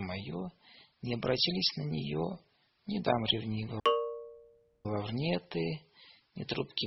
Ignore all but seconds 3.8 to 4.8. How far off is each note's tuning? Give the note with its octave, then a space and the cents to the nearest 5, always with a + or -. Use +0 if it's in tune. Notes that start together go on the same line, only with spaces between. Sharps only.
A#4 +0 D5 +0 C#6 +0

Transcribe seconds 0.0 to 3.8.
мое, не обратились на нее ни дам ревнивые